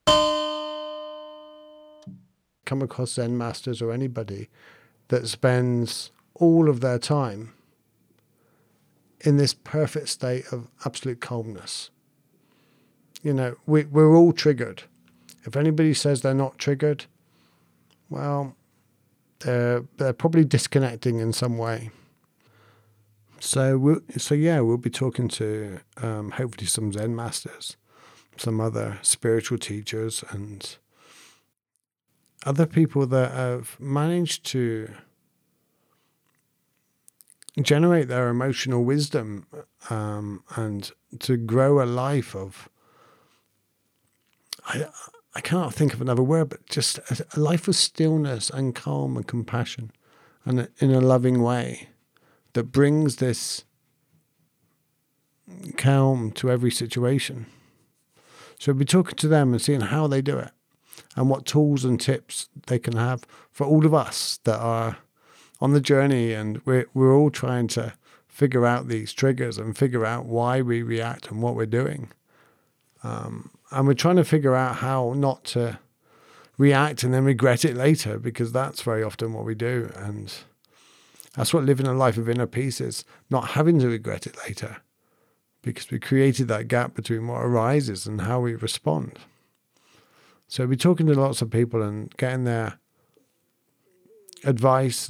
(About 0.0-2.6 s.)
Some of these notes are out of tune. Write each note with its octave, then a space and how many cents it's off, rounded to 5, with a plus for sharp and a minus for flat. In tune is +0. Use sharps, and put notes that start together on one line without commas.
D#4 -40 C6 -25